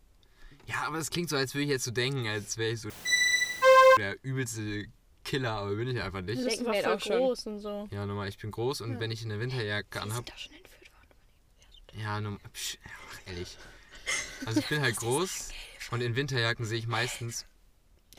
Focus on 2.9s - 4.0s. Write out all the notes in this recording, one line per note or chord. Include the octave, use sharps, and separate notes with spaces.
B6
C5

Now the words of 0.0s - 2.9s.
Ja, aber es klingt so, als würde ich jetzt so denken, als wäre ich so